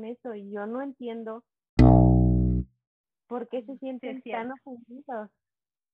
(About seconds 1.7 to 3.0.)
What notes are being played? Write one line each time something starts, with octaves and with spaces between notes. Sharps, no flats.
B1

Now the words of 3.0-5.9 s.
por qué se sienten tan ofendidos.